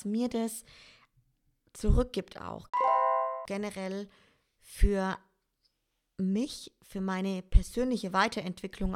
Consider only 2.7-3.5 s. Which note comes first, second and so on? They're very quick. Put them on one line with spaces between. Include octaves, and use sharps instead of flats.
B5 C6 C5 G5 E5